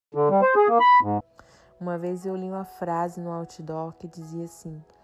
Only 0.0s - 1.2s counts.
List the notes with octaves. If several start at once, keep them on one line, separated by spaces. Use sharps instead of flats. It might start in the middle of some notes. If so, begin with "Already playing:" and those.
D3
G3
C5
G#4
A#3
B5
G#2